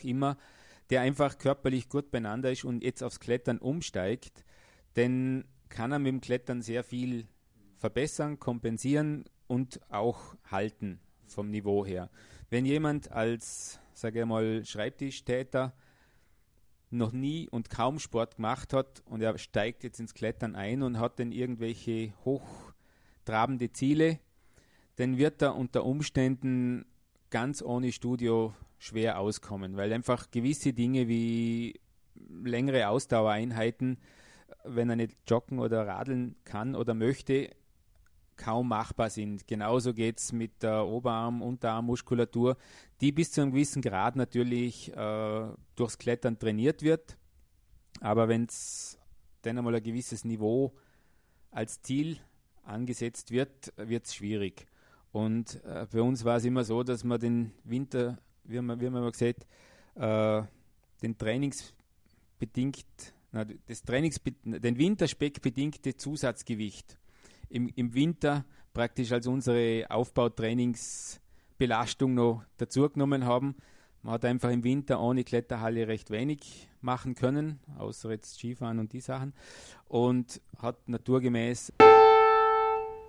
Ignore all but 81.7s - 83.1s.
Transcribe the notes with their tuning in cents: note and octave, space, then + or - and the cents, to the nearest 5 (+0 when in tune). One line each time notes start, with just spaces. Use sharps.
A4 +0 G5 -5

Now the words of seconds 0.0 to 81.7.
immer, der einfach körperlich gut beieinander ist und jetzt aufs Klettern umsteigt, dann kann er mit dem Klettern sehr viel verbessern, kompensieren und auch halten vom Niveau her. Wenn jemand als, sage ich mal, Schreibtischtäter noch nie und kaum Sport gemacht hat und er steigt jetzt ins Klettern ein und hat dann irgendwelche hochtrabende Ziele, dann wird er unter Umständen ganz ohne Studio schwer auskommen, weil einfach gewisse Dinge wie längere Ausdauereinheiten, wenn er nicht joggen oder radeln kann oder möchte, kaum machbar sind. Genauso geht es mit der Oberarm-, Unterarmmuskulatur, die bis zu einem gewissen Grad natürlich äh, durchs Klettern trainiert wird. Aber wenn es dann einmal ein gewisses Niveau als Ziel angesetzt wird, wird es schwierig. Und äh, bei uns war es immer so, dass man den Winter, wie haben wir, wie haben wir gesagt, äh, den trainingsbedingt, na, das Trainings, den Winterspeck bedingte Zusatzgewicht im, im Winter praktisch als unsere Aufbautrainingsbelastung noch dazugenommen haben. Man hat einfach im Winter ohne Kletterhalle recht wenig machen können, außer jetzt Skifahren und die Sachen. Und hat naturgemäß